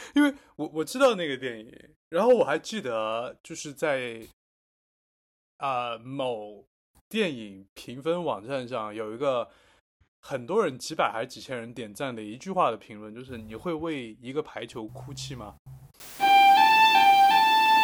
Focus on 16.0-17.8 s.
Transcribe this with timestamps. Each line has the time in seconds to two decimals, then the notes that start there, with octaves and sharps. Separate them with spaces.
16.22 G5
16.57 A5
16.95 G5
17.31 A5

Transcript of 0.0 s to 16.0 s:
因为我我知道那个电影，然后我还记得就是在啊、某电影评分网站上有一个很多人几百还是几千人点赞的一句话的评论，就是你会为一个排球哭泣吗？